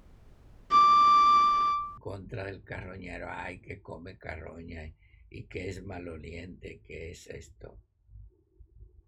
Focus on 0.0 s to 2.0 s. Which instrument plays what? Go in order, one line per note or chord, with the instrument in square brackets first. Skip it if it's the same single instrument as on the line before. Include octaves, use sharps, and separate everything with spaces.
[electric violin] D6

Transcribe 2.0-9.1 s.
contra del carroñero, ay, que come carroña y que es maloliente, que es esto.